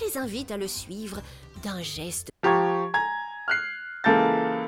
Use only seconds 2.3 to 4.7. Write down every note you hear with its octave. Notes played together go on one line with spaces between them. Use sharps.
F3 G4 A#5 C#6 G#6
G#5 A#5 G#6
F6 F#6 C7
C#2 E3 A#3 A4 G6 A6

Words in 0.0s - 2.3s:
les invite à le suivre d'un geste